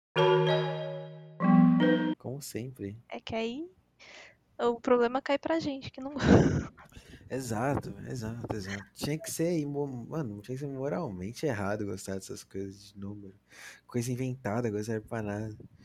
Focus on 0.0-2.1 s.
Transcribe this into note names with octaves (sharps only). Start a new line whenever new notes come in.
D#3 F#4 A#4 C#5 A5 B5
C#5 D#5 G#5
F3 G3 B3
D#4 B4 C5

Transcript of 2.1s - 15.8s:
Como sempre. É que aí o problema cai pra gente, que não Exato, exato, exato. Tinha que ser, imo- mano, tinha que ser moralmente errado gostar dessas coisas de número. Coisa inventada, coisa serve pra nada.